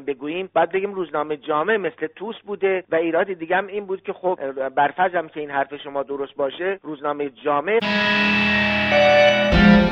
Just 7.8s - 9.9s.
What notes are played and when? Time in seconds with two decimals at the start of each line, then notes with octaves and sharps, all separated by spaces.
7.82 G#3 E4
8.91 D5 F#5
9.52 F3 G3 G#3 B3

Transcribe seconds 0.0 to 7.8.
بگوییم باید بگیم روزنامه جامعه مثل توس بوده و ایراد دیگه هم این بود که خب برفرضم که این حرف شما درست باشه روزنامه جامعه